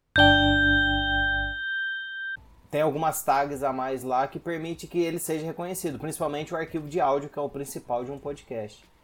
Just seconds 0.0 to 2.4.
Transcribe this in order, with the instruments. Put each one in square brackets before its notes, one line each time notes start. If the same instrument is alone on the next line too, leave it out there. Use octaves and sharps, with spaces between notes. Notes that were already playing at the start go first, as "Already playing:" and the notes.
[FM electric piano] G1 D4 G5 [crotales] G6 G7